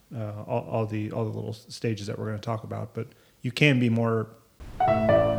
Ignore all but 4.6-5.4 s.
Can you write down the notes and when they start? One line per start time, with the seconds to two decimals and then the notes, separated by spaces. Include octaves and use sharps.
4.80 F#5
4.87 A2 E5
5.08 A1 D5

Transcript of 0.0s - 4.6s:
uh, all, all the all the little stages that we're going to talk about. But you can be more,